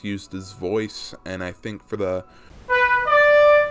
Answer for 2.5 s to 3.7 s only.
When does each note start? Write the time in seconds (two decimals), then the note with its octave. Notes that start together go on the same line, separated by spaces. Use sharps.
2.69 B4
3.07 D5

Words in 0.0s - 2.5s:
used his voice. And I think for the